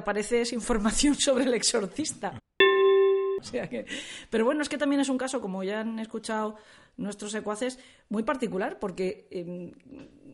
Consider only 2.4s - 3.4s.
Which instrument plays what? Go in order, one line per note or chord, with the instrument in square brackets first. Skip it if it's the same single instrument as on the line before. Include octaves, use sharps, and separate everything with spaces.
[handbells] G4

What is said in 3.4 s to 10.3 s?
O sea que... Pero bueno, es que también es un caso, como ya han escuchado nuestros secuaces, muy particular, porque em,